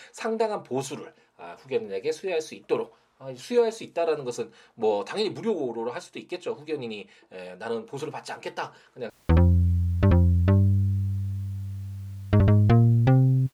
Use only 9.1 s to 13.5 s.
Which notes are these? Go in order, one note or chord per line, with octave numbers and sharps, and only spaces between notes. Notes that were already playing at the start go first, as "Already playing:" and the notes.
E2
F2
G2
F2
G2
G#2
G2
G#2
A#2
C3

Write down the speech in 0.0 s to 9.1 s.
상당한 보수를 아, 후견인에게 수여할 수 있도록 아, 수여할 수 있다라는 것은 뭐 당연히 무료로 할 수도 있겠죠. 후견인이 에, 나는 보수를 받지 않겠다. 그냥